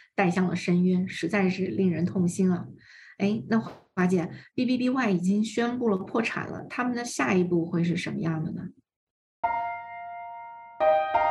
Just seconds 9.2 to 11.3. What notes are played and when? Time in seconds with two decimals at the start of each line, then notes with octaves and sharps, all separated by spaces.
9.44 F5 A#5
10.80 D#5 G5
11.14 F5 A#5